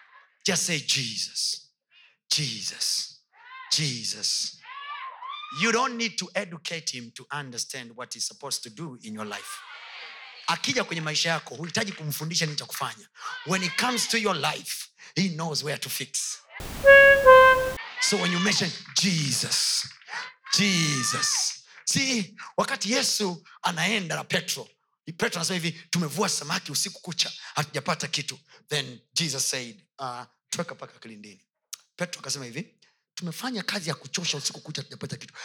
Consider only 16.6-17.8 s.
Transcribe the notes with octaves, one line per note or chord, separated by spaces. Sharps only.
C#5
C5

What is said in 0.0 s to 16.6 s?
Just say jesus jesus jesus. You don't need to educate him to understand what he's supposed to do in your life. Akija kwenye maisha yako huhitaji kumfundisha nini cha kufanya. When it comes to your life he knows where to fix.